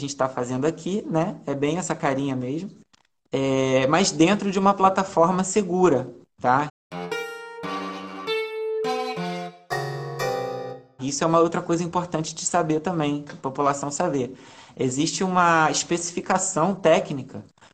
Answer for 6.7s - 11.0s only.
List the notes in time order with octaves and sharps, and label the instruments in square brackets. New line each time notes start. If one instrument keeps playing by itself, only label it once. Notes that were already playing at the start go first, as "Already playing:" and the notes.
[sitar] F2
A#4
F#2
A4
B3
F3
[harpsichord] D#2 A#2 C#3 F#4 A5 A#5
B1 C3 B4 D#5 A5 D6